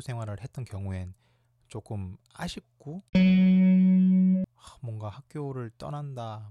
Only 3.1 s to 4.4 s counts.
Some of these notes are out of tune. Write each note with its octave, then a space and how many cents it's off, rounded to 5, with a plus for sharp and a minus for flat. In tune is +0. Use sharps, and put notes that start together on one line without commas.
F#3 +10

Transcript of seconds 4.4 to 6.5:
아, 뭔가 학교를 떠난다